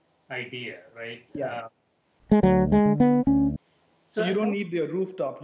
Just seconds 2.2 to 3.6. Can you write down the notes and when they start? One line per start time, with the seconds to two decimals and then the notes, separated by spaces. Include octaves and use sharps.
2.31 G#3
2.43 D2 F#3
2.72 G#3
2.85 D3
3.00 B3
3.27 D2 C#4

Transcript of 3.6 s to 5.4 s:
so, you don't need your rooftop.